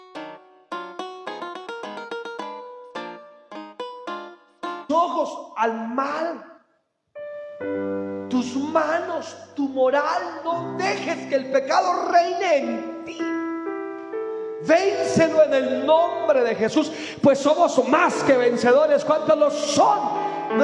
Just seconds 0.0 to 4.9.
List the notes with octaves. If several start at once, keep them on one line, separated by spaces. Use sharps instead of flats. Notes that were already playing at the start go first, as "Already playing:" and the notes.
Already playing: F#4
D#3 F#3 D4
F#3 D4 F4
F#4
F3 B3 D#4 G#4
F4
F#4
A#4
D#3 G#3 B3 B4
A#4
A#4
A#4
G#3 D4 B4
F3 A#3 D4 D5
G#3 D#4
B4
G#3 D4 F4
D#3 G#3 D4 F4